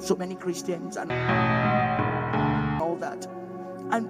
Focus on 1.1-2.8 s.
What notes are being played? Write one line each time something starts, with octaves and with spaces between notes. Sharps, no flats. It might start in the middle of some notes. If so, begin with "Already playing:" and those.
Already playing: E2 B2 F#5
A1
G#2
E1
D2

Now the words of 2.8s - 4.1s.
all that. And